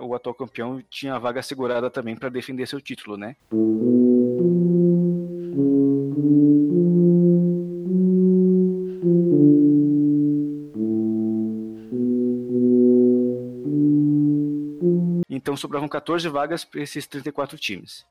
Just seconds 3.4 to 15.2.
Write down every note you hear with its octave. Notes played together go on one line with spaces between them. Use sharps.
A2
B2
F3
C#3
D3
F3
F#3
F3
D3
D3
A2
B2
B2
D3
F3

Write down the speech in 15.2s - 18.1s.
Então sobravam 14 vagas para esses 34 times.